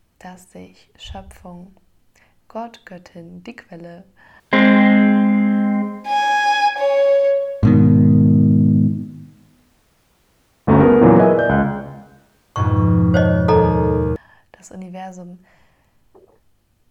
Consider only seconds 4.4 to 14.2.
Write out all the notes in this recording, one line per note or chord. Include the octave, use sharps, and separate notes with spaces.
G#3 C4
G#5
C#5
G#2 B2 D#3
G1 D2 A3 C#4 F#4 A#5
B3 G#4 A#4
E2 A#2 C#3 E3 F#3
A#4 B4 D#5 E5 G#5
D5 G6
C#2 F#6
F2 G#2 B2 C#6
C5 C#5 D#5
D#2 A4 D#5 A#5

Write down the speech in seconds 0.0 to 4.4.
dass sich Schöpfung, Gott, Göttin, die Quelle,